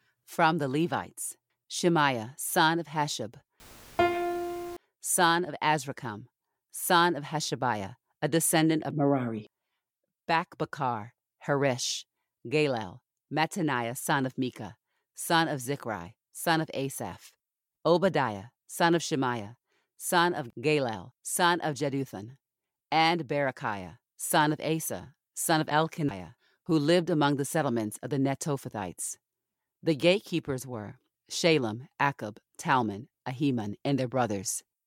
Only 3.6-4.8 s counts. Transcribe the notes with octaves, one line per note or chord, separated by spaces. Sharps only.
F4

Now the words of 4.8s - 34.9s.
son of Azrikam, son of Hashabiah, a descendant of Merari. Bakbakkar, Harish, Galal, Mattaniah, son of Micah, son of Zicri, son of Asaph, Obadiah, son of Shemaiah, son of Galal, son of Jeduthun, and Berechiah, son of Asa, son of Elkaniah, who lived among the settlements of the Netophathites. The gatekeepers were Shallum, Akkub, Talmon, Ahiman, and their brothers.